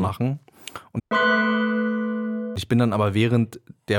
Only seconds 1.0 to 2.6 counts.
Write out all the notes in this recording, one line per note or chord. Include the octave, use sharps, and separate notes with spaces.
A3 B4 C6 D6 F#6 B6